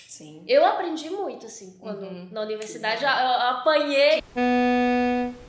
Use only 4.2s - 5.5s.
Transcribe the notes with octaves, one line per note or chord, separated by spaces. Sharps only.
B3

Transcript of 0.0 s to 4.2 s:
Sim. Eu aprendi muito, assim, quando uhum. na universidade eu, eu apanhei.